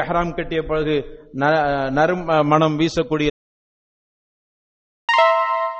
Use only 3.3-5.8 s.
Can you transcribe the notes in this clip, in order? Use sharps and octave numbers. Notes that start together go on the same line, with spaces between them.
E5 A#5 C6